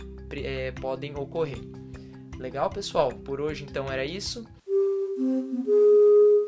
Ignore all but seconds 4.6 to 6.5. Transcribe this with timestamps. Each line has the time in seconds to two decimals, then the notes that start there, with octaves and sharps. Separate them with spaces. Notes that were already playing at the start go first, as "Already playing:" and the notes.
4.68 G4
5.18 C4
5.52 B3
5.66 G#4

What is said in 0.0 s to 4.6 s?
é, podem ocorrer. Legal, pessoal? Por hoje então era isso.